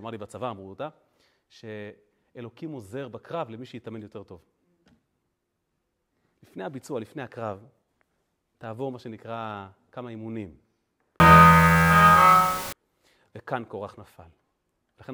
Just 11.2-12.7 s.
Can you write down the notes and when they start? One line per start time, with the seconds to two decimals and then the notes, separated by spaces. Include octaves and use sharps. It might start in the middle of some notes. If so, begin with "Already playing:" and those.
Already playing: E2 G#3
11.90 G#3
12.14 F#3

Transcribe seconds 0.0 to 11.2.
אמר לי בצבא, אמרו אותה, שאלוקים עוזר בקרב למי שיתאמן יותר טוב. לפני הביצוע, לפני הקרב, תעבור מה שנקרא כמה אימונים.